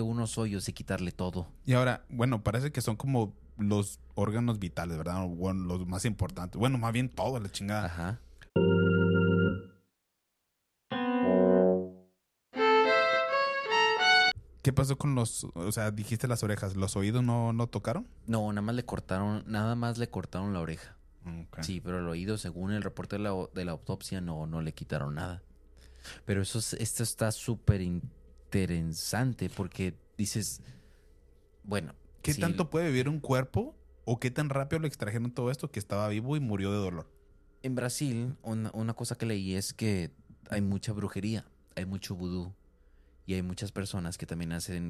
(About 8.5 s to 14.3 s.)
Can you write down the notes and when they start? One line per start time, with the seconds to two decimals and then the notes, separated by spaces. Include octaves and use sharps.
8.56 G2 F3 G3 C4 A#4 F6
10.92 B3 C4
11.25 F#2
12.54 C4 A4
12.86 C5 E5
13.30 C#5
13.67 A4 A#5
13.98 F#5 F#6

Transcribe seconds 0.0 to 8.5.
unos hoyos y quitarle todo? Y ahora, bueno, parece que son como los órganos vitales, ¿verdad? Bueno, los más importantes. Bueno, más bien todo, la chingada. Ajá.